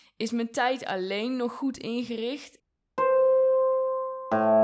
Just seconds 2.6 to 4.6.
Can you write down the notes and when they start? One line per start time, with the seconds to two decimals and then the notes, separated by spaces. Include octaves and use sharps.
2.98 C5
4.31 A2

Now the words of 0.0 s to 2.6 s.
Is mijn tijd alleen nog goed ingericht?